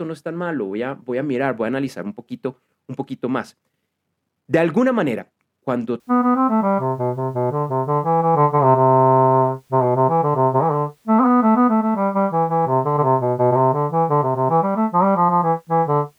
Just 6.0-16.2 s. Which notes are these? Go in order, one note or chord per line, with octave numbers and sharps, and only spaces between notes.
B3
B3
C4
A3
G3
C3
B2
C3
B2
D3
C3
D3
E3
E3
D3
D3
C3
C3
C3
B2
C3
E3
D3
C3
C3
E3
D3
A3
C4
B3
A3
B3
A3
A3
G3
G3
E3
E3
C3
D3
D3
C3
B2
B2
B2
C3
D3
E3
D3
C3
C3
E3
G3
A3
F3
G3
F3
F3
E3
E3
D3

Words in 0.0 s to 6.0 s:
no es tan malo, voy a, voy a mirar, voy a analizar un poquito, un poquito más? De alguna manera, cuando